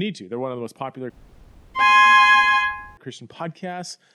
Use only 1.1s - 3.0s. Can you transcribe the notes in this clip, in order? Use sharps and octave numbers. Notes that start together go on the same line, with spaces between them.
G#5 C6